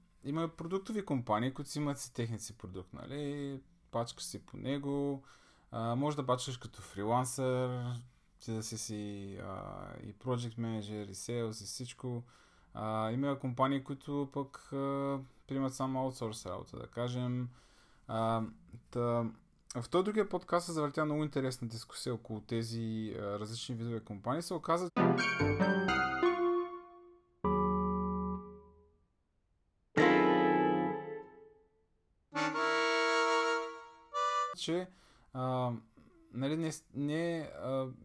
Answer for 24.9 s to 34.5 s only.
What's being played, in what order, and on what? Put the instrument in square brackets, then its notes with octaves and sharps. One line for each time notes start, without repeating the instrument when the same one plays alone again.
[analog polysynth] C3 F3 G3 G#3 B3
C#6 F6 G6 C#7 D7
G#1 G2 D3 C#7
F#3 G3 G6
C2 F#5 D#6 F6 F#6 C7
F4 C#6
[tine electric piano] D#2 F#3 G#4 B5 D6
[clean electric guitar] F#2 E4 [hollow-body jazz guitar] D#3 C4 F4 [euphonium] G#4 [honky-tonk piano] A4 A#6
[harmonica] D#3 C#4 D4
E4 A#4 C#6
B4 D5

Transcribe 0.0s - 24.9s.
има продуктови компании, които си имат си техния си продукт, нали? Пачкаш си по него, а, може да пачкаш като фрилансър, ти да си си а, и project manager, и sales, и всичко. А, има компании, които пък а, приемат само аутсорс работа, да кажем. А, та, в този другия подкаст се завъртя много интересна дискусия около тези а, различни видове компании. Се оказа,